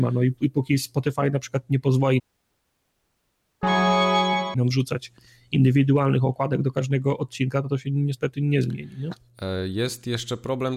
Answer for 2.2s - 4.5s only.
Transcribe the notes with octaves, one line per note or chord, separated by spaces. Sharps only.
F#3 E4 G#4 G#5 C#6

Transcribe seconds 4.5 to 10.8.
nam wrzucać indywidualnych okładek do każdego odcinka, to to się niestety nie zmieni. Nie? E, jest jeszcze problem